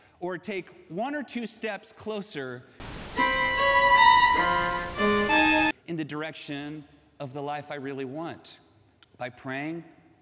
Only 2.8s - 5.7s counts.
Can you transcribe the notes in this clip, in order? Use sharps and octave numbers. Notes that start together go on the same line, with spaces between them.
C4 B5
C#5
A#5
F3
G#3 D5
D#4 G#5 A5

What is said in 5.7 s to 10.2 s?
in the direction of the life I really want. By praying,